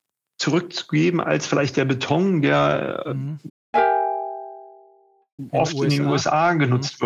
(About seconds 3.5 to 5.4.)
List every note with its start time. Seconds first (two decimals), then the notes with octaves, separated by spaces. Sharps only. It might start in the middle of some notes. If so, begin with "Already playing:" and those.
3.74 G4 A#4 E5 G#5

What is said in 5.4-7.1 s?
oft in, in den USA genutzt mhm.